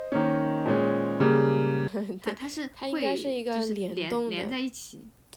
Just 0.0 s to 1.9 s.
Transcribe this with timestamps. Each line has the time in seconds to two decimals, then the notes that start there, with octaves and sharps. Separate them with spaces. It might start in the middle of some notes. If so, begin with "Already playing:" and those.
Already playing: C5 D#5
0.12 D#3 A#3 C#4
0.66 A#2 G#3 C#4
1.20 C#3 G3 A#3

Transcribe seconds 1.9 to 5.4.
它它是它应会该是一个就是联动连连在一起，